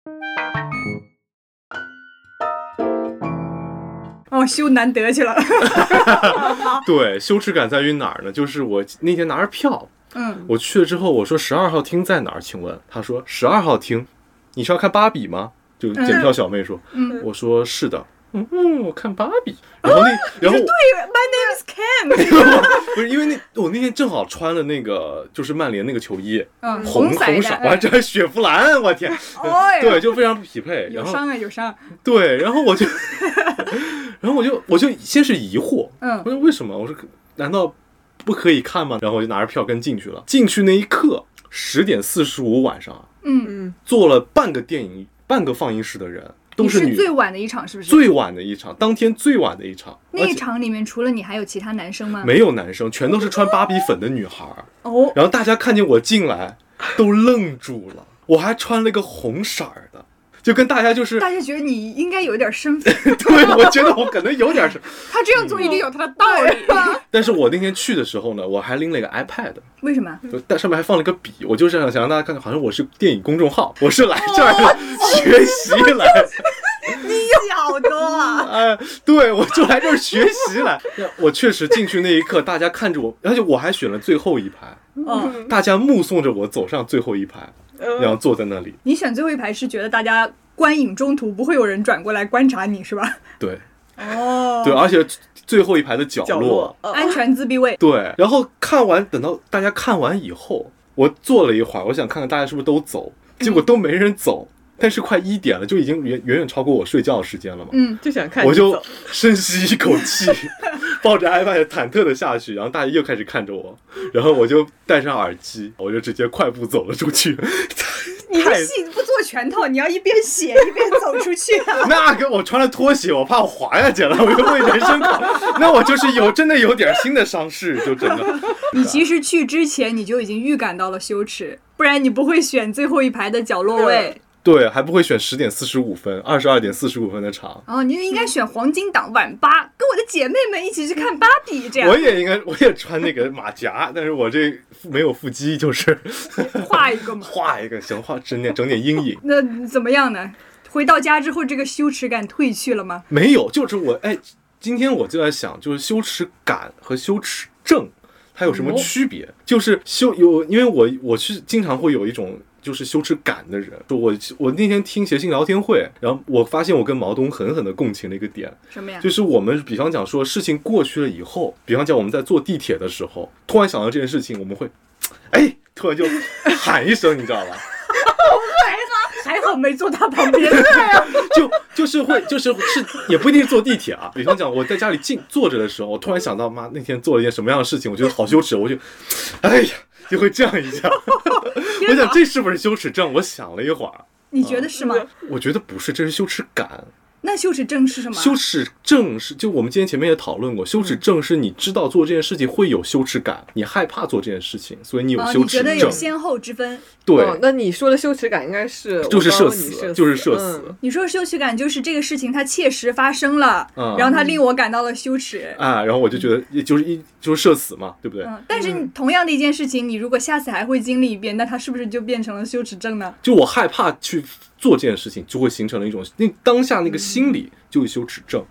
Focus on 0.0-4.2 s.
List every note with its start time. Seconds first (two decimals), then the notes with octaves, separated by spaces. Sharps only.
0.06 D#4
0.21 G5
0.37 D#3 A#3 B4
0.54 D3 A3 A#5
0.72 G1 G#3 C4 D#6 C#7
0.86 G#2 B2 E3
1.71 F6 F#6
2.40 D#5 F5 A#5 D#6 E6 A6
2.79 A#3 E4 G4 A4 C5
3.21 F1 E3 C#6 D7